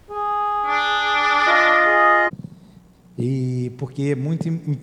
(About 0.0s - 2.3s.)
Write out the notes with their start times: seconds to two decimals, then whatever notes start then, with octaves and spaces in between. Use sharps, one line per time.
0.10 G#4
0.67 D4
1.47 F4 D#5
1.86 G#4